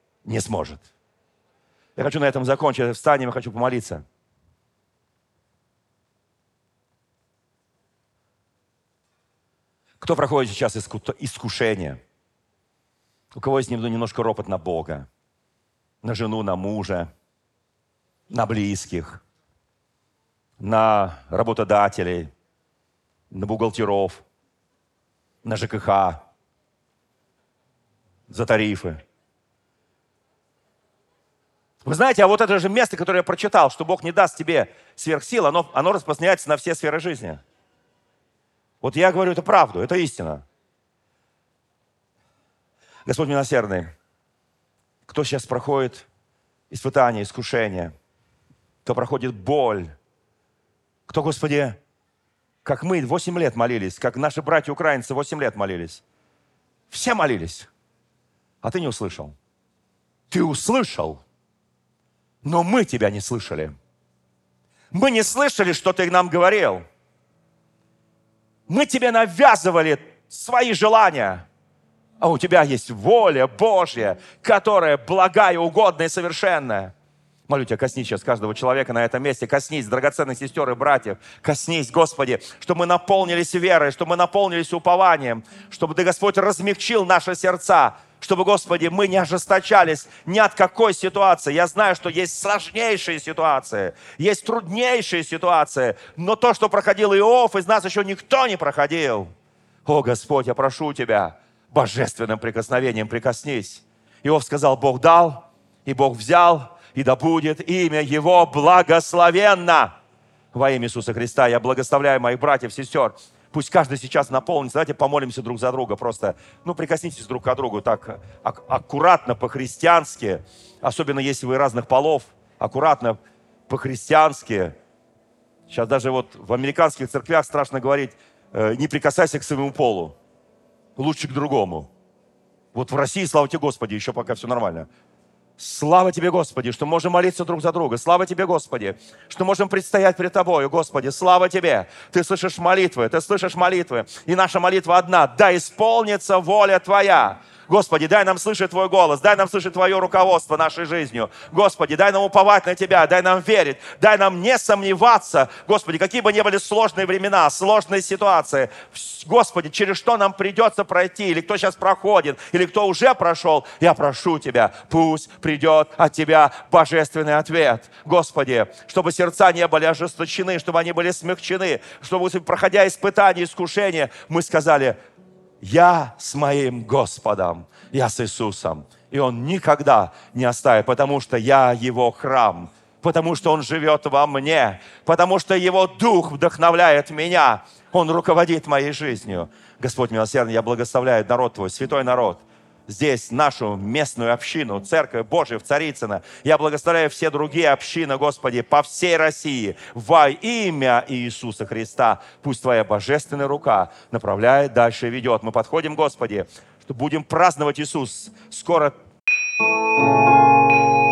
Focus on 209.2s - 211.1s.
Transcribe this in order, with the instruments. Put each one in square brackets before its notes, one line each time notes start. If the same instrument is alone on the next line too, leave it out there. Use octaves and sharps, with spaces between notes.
[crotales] D#7
[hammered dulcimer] E3 A3
A#2 C#3
F4 G#5 C#6
[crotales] D#7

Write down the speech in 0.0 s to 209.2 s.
не сможет. Я хочу на этом закончить. Встанем, я хочу помолиться. Кто проходит сейчас искушение? У кого есть немножко ропот на Бога, на жену, на мужа, на близких– на работодателей, на бухгалтеров, на ЖКХ, за тарифы. Вы знаете, а вот это же место, которое я прочитал, что Бог не даст тебе сверхсил, оно, оно распространяется на все сферы жизни. Вот я говорю это правду, это истина. Господь милосердный, кто сейчас проходит испытания, искушения, кто проходит боль, кто, Господи, как мы 8 лет молились, как наши братья-украинцы 8 лет молились. Все молились, а ты не услышал. Ты услышал, но мы тебя не слышали. Мы не слышали, что ты нам говорил. Мы тебе навязывали свои желания, а у тебя есть воля Божья, которая благая, угодная и совершенная. Молю тебя, коснись сейчас каждого человека на этом месте. Коснись, драгоценных сестер и братьев. Коснись, Господи, чтобы мы наполнились верой, чтобы мы наполнились упованием, чтобы Ты, Господь, размягчил наши сердца. чтобы, Господи, мы не ожесточались ни от какой ситуации. Я знаю, что есть сложнейшие ситуации, есть труднейшие ситуации, но то, что проходил Иов, из нас еще никто не проходил. О, Господь, я прошу Тебя, божественным прикосновением прикоснись. Иов сказал, Бог дал, и Бог взял, и да будет имя Его благословенно. Во имя Иисуса Христа я благословляю моих братьев, сестер, Пусть каждый сейчас наполнится. Давайте помолимся друг за друга. Просто, ну, прикоснитесь друг к другу так ак- аккуратно, по-христиански. Особенно если вы разных полов. Аккуратно, по-христиански. Сейчас даже вот в американских церквях страшно говорить, э, не прикасайся к своему полу. Лучше к другому. Вот в России, слава тебе Господи, еще пока все нормально. Слава Тебе, Господи, что можем молиться друг за друга. Слава Тебе, Господи, что можем предстоять перед Тобою, Господи. Слава Тебе. Ты слышишь молитвы, Ты слышишь молитвы. И наша молитва одна. Да исполнится воля Твоя. Господи, дай нам слышать Твой голос, дай нам слышать Твое руководство нашей жизнью. Господи, дай нам уповать на Тебя, дай нам верить, дай нам не сомневаться. Господи, какие бы ни были сложные времена, сложные ситуации, Господи, через что нам придется пройти, или кто сейчас проходит, или кто уже прошел, я прошу Тебя, пусть придет от Тебя божественный ответ. Господи, чтобы сердца не были ожесточены, чтобы они были смягчены, чтобы, проходя испытания, искушения, мы сказали, я с моим Господом, я с Иисусом. И Он никогда не оставит, потому что я Его храм, потому что Он живет во мне, потому что Его Дух вдохновляет меня, Он руководит моей жизнью. Господь милосердный, я благословляю народ Твой, святой народ, здесь нашу местную общину, Церковь Божию в Царицыно. Я благословляю все другие общины, Господи, по всей России во имя Иисуса Христа. Пусть Твоя божественная рука направляет дальше ведет. Мы подходим, Господи, что будем праздновать Иисус. Скоро